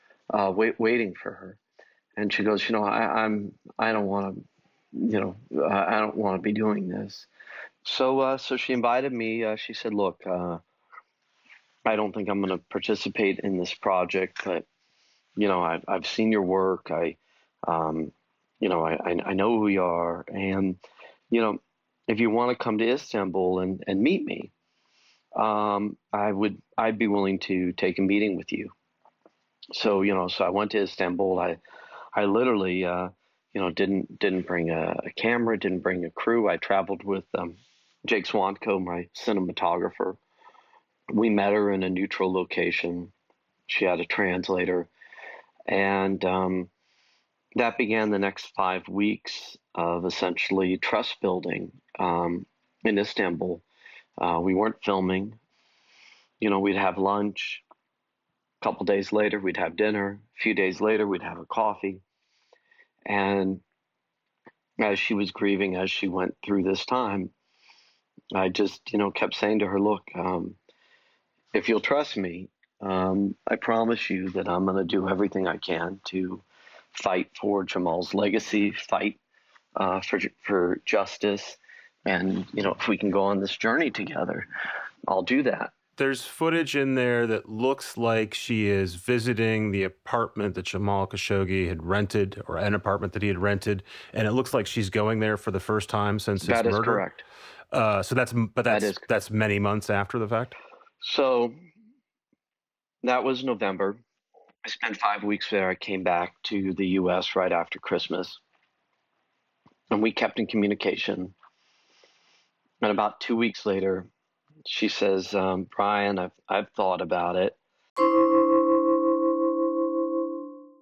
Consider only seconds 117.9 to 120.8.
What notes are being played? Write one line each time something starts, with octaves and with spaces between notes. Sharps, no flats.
D4 E4 C5 C6 C#6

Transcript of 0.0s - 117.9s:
uh, wait, waiting for her. And she goes, you know, I, I'm, I don't want to, you know, I don't want to be doing this. So, uh, so she invited me. Uh, she said, look, uh, I don't think I'm going to participate in this project, but you know, I've, I've seen your work. I, um, you know, I, I know who you are. And, you know, if you want to come to Istanbul and, and meet me, um, I would, I'd be willing to take a meeting with you. So, you know, so I went to Istanbul. I, I literally, uh, you know, didn't, didn't bring a, a, camera, didn't bring a crew. I traveled with, um, Jake Swantko, my cinematographer. We met her in a neutral location. She had a translator and um, that began the next five weeks of essentially trust building um, in Istanbul. Uh, we weren't filming. You know, we'd have lunch. A couple days later, we'd have dinner. A few days later, we'd have a coffee. And as she was grieving, as she went through this time, I just, you know, kept saying to her, look, um, if you'll trust me, um, I promise you that I'm going to do everything I can to fight for Jamal's legacy, fight uh, for for justice, and you know if we can go on this journey together, I'll do that. There's footage in there that looks like she is visiting the apartment that Jamal Khashoggi had rented, or an apartment that he had rented, and it looks like she's going there for the first time since his that murder. That is correct. Uh, so that's but that's that is, that's many months after the fact. So that was November. I spent five weeks there. I came back to the U.S. right after Christmas, and we kept in communication. And about two weeks later, she says, um, "Bryan, I've I've thought about it.